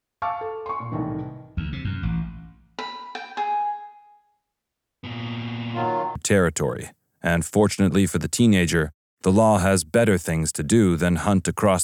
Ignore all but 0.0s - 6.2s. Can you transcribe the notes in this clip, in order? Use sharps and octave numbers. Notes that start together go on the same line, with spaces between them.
F5 A5 C#6 D6 E6 F6
A4
C6 C#6
A#2
C2 A2 D#3 E3
D2
C3
F#2
A1
B5
G5
G#4
A#2 B3
D#3 F#3 F4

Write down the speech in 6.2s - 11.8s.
territory, and fortunately for the teenager, the law has better things to do than hunt across